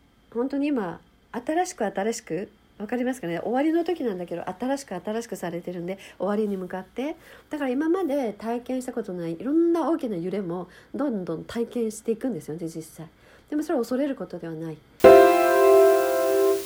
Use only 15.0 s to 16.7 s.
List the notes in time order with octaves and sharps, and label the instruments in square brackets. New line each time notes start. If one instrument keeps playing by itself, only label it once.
[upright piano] E4 F4 G4 C5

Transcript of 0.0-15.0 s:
本当に今新しく新しく分かりますかね？終わりの時なんだけど新しく新しくされてるんで終わりに向かって。だから今まで体験したことないいろんな大きな揺れもどんどん体験していくんですよね実際。でもそれは恐れることではない、